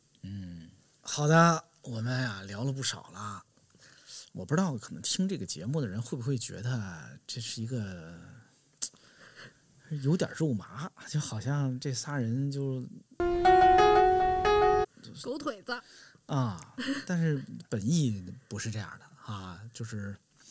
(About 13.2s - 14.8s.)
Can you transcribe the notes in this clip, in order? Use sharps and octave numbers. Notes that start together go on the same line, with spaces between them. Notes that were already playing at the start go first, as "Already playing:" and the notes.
Already playing: F4
F#4
F#4
G#4
F#4
F#4
G#4
F#4